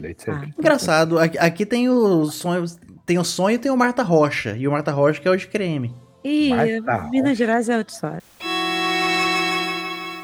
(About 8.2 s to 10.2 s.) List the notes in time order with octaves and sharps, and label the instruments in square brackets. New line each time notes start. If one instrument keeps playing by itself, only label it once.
[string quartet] F3 E4 F#4 C#6 E6 G#6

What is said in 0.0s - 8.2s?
leite Ah, sempre. Engraçado, aqui, aqui tem o sonho. Tem o sonho e tem o Marta Rocha. E o Marta Rocha que é o de creme. Ih, Mas tá Minas Gerais é outra história.